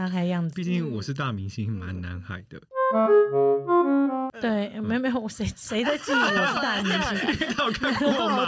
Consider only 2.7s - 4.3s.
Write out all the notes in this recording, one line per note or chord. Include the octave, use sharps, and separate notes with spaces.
C5
A3
G#4
C#3
F4
C#4
C4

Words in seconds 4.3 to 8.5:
对，没有没有，我谁谁在记我是大明星？看过哦，吗？